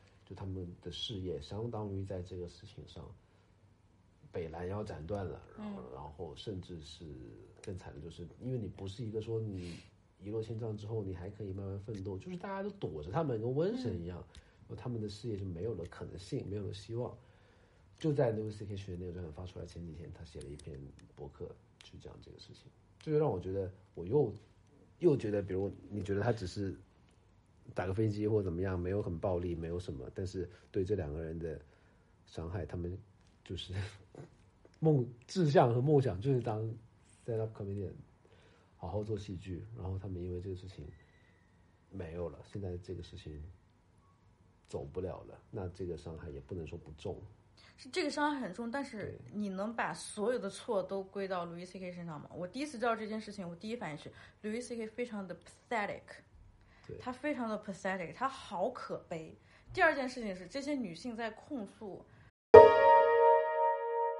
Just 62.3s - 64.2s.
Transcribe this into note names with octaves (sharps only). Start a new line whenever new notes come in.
A#4 C#5 D#5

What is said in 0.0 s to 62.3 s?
就他们的事业相当于在这个事情上被拦腰斩断了，然后、然后甚至是更惨的就是，因为你不是一个说你一落千丈之后，你还可以慢慢奋斗，就是大家都躲着他们，跟瘟神一样，他们的事业就没有了可能性，没有了希望。就在 Louis C.K. 学那个专场发出来前几天，他写了一篇博客去讲这个事情，这就让我觉得，我又又觉得，比如你觉得他只是打个飞机或怎么样，没有很暴力，没有什么，但是对这两个人的伤害，他们就是梦志向和梦想就是当 stand up comedian，好好做戏剧，然后他们因为这个事情没有了，现在这个事情走不了了，那这个伤害也不能说不重，是这个伤害很重，但是你能把所有的错都归到 Louis C.K. 身上吗？我第一次知道这件事情，我第一反应是 Louis C.K. 非常的 pathetic，对他非常的 pathetic，他好可悲。第二件事情是，这些女性在控诉